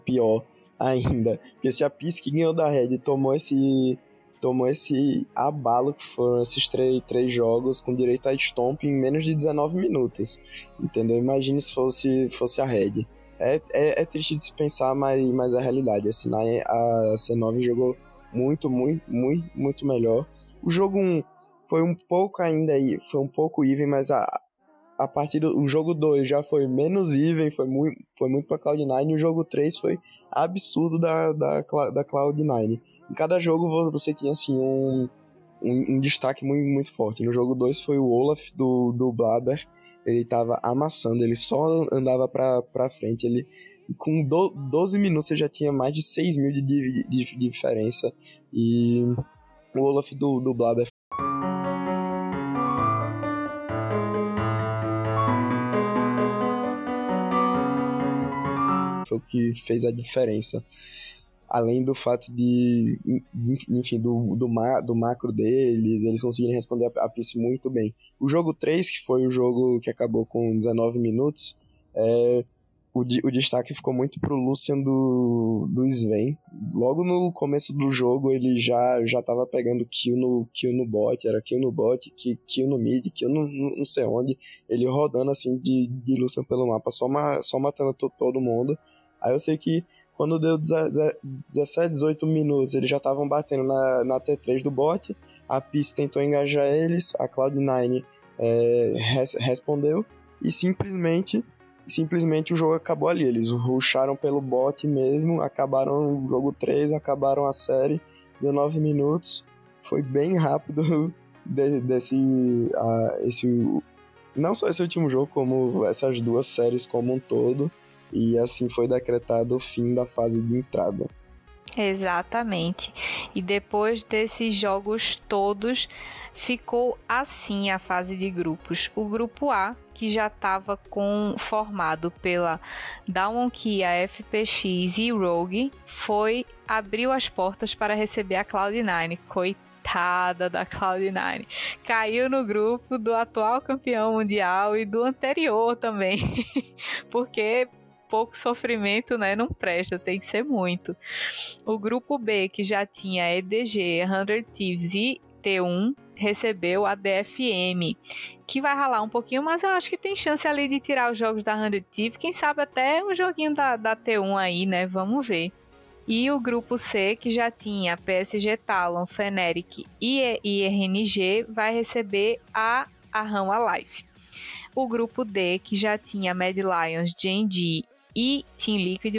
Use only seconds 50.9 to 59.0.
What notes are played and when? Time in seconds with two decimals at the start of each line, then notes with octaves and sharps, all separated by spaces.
51.12 C#6
51.19 C#3 D6
51.42 F#3
51.64 C#4
51.86 F#3
52.10 C#4
52.32 C#3
52.55 B3 D6
52.67 C#6
52.77 A2 D6
53.01 D4
53.23 D4
53.46 D4
53.69 A2
53.90 G#3
54.14 G#3
54.37 A2
54.59 A2
54.82 A2
55.05 A2
55.16 C#6
55.27 B2 B5
55.50 B2
55.73 G#3
55.96 B2
56.18 G#3
56.41 B3
56.63 D4
56.87 B3
57.09 F#3
57.31 B3 D6
57.54 C#3
57.77 B3
58.00 C#3
58.22 C#3
58.32 B5
58.45 C#3 C#6
58.56 D6
58.68 F#3 E6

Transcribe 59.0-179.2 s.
foi o que fez a diferença além do fato de, enfim, do, do, ma, do macro deles, eles conseguirem responder a, a muito bem. O jogo 3, que foi o jogo que acabou com 19 minutos, é, o, o destaque ficou muito pro Lucian do, do Sven. Logo no começo do jogo, ele já, já tava pegando kill no, kill no bot, era kill no bot, kill, kill no mid, kill no, não sei onde, ele rodando assim de, de Lucian pelo mapa, só, ma, só matando todo mundo. Aí eu sei que quando deu 17, 18 minutos, eles já estavam batendo na, na T3 do bot. A PIS tentou engajar eles, a Cloud9 é, res, respondeu e simplesmente simplesmente o jogo acabou ali. Eles rusharam pelo bot mesmo, acabaram o jogo 3, acabaram a série, 19 minutos. Foi bem rápido de, desse uh, esse não só esse último jogo, como essas duas séries como um todo e assim foi decretado o fim da fase de entrada. Exatamente. E depois desses jogos todos, ficou assim a fase de grupos. O grupo A, que já estava formado pela Dawn Key, a FPX e Rogue, foi abriu as portas para receber a Cloud9. Coitado coitada da Cloud9. Caiu no grupo do atual campeão mundial e do anterior também. Porque pouco sofrimento, né, não presta, tem que ser muito. O grupo B, que já tinha EDG, 100 Thieves e T1, recebeu a DFM, que vai ralar um pouquinho, mas eu acho que tem chance ali de tirar os jogos da 100 Thieves, quem sabe até um joguinho da, da T1 aí, né, vamos ver. E o grupo C, que já tinha PSG Talon, Feneric e IRNG, vai receber a Arram Alive. O grupo D, que já tinha Mad Lions, G&G e Team Liquid,